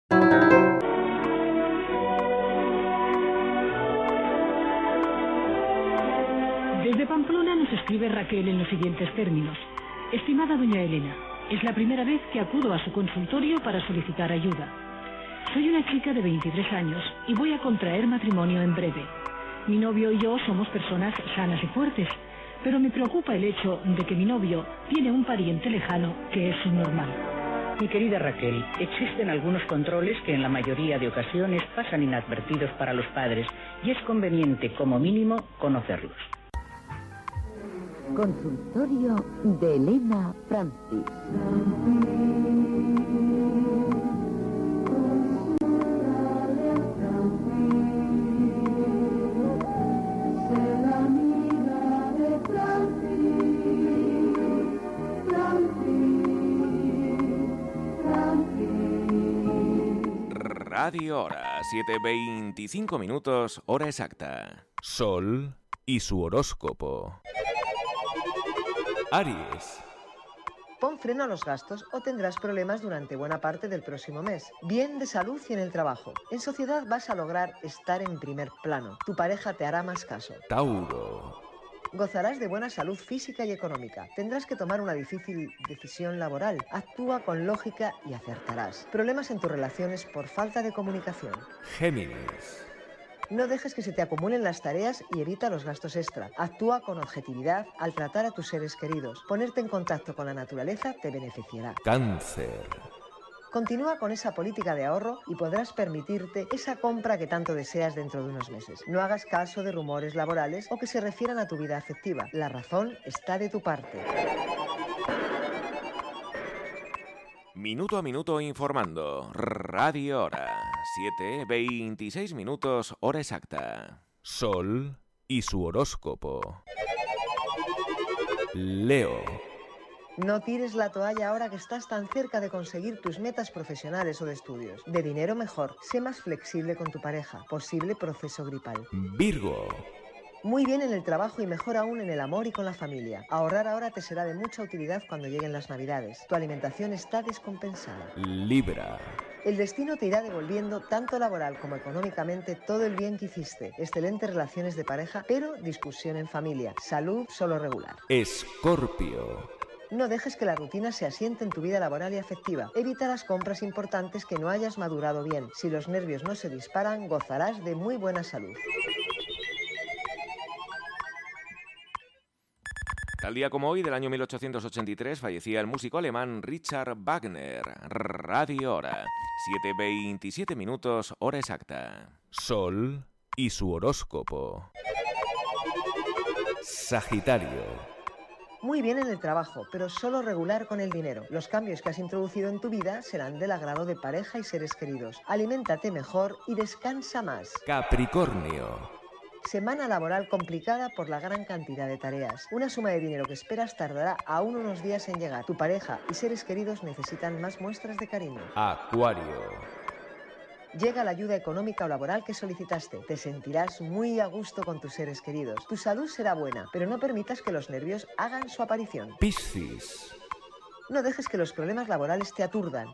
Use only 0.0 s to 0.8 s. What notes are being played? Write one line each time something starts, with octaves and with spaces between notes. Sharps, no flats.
F#3 E4
E4
C3 D#4
E4
F#3 C5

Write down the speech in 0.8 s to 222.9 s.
Escribe Raquel en los siguientes términos. Estimada doña Elena, es la primera vez que acudo a su consultorio para solicitar ayuda. Soy una chica de 23 años y voy a contraer matrimonio en breve. Mi novio y yo somos personas sanas y fuertes, pero me preocupa el hecho de que mi novio tiene un pariente lejano que es subnormal. Mi querida Raquel, existen algunos controles que en la mayoría de ocasiones pasan inadvertidos para los padres y es conveniente, como mínimo, conocerlos. Consultorio de Elena Francis. Radio Hora, 7.25 minutos, hora exacta. Sol y su horóscopo. Aries. Pon freno a los gastos o tendrás problemas durante buena parte del próximo mes. Bien de salud y en el trabajo. En sociedad vas a lograr estar en primer plano. Tu pareja te hará más caso. Tauro. Gozarás de buena salud física y económica. Tendrás que tomar una difícil decisión laboral. Actúa con lógica y acertarás. Problemas en tus relaciones por falta de comunicación. Géminis. No dejes que se te acumulen las tareas y evita los gastos extra. Actúa con objetividad al tratar a tus seres queridos. Ponerte en contacto con la naturaleza te beneficiará. Cáncer. Continúa con esa política de ahorro y podrás permitirte esa compra que tanto deseas dentro de unos meses. No hagas caso de rumores laborales o que se refieran a tu vida afectiva. La razón está de tu parte. Minuto a minuto informando. Radio Hora. 7, 26 minutos, hora exacta. Sol y su horóscopo. Leo. No tires la toalla ahora que estás tan cerca de conseguir tus metas profesionales o de estudios. De dinero mejor. Sé más flexible con tu pareja. Posible proceso gripal. Virgo. Muy bien en el trabajo y mejor aún en el amor y con la familia. Ahorrar ahora te será de mucha utilidad cuando lleguen las navidades. Tu alimentación está descompensada. Libra. El destino te irá devolviendo tanto laboral como económicamente todo el bien que hiciste. Excelentes relaciones de pareja, pero discusión en familia. Salud solo regular. Escorpio. No dejes que la rutina se asiente en tu vida laboral y afectiva. Evita las compras importantes que no hayas madurado bien. Si los nervios no se disparan, gozarás de muy buena salud. Tal día como hoy, del año 1883, fallecía el músico alemán Richard Wagner. Radio Hora. 7.27 minutos, hora exacta. Sol y su horóscopo. Sagitario. Muy bien en el trabajo, pero solo regular con el dinero. Los cambios que has introducido en tu vida serán del agrado de pareja y seres queridos. Aliméntate mejor y descansa más. Capricornio. Semana laboral complicada por la gran cantidad de tareas. Una suma de dinero que esperas tardará aún unos días en llegar. Tu pareja y seres queridos necesitan más muestras de cariño. Acuario. Llega la ayuda económica o laboral que solicitaste. Te sentirás muy a gusto con tus seres queridos. Tu salud será buena, pero no permitas que los nervios hagan su aparición. Piscis. No dejes que los problemas laborales te aturdan.